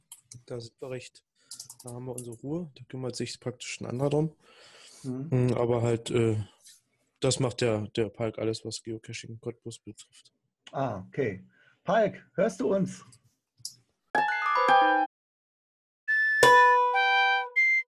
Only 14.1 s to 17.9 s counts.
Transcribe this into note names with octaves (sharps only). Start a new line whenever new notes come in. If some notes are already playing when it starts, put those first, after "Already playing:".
G#5 A5
F#6 C7
D6 D#6
B4 C5 B5
G5 G#5
D#4
A6
B4
G5
C7